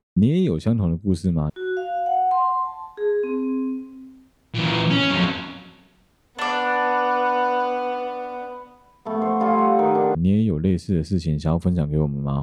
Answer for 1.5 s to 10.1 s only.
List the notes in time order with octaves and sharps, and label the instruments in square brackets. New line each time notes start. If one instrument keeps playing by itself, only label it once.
[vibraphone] F#4
F5
F#5
C6
A5
G#4
C4
[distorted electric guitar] A#2 E3
C#4
F2 F#3
[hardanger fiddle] B3 [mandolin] D4 D5
[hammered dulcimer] A3 B3
C5 C#6
G3 F4 A4 G#5
F#5
D#3
D4